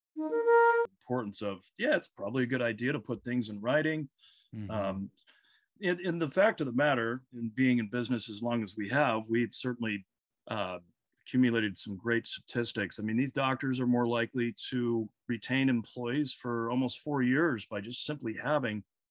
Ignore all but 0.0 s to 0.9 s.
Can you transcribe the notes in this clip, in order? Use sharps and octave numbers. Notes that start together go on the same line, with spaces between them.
D#4
A#4
A#4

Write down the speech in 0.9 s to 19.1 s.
importance of yeah it's probably a good idea to put things in writing mm-hmm. um, and, and, the fact of the matter in being in business as long as we have we've certainly uh, accumulated some great statistics i mean these doctors are more likely to retain employees for almost four years by just simply having